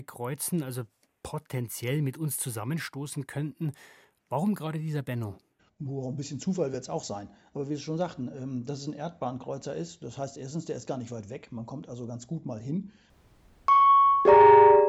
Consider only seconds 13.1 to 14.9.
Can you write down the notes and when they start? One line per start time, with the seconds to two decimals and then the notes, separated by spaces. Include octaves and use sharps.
13.68 C#6
14.25 G4 G#4 D5 A#5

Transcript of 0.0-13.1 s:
kreuzen. Also potenziell mit uns zusammenstoßen könnten. Warum gerade dieser Benno? Nur ein bisschen Zufall wird es auch sein. Aber wie Sie schon sagten, ähm, dass es ein Erdbahnkreuzer ist, das heißt erstens, der ist gar nicht weit weg. Man kommt also ganz gut mal hin.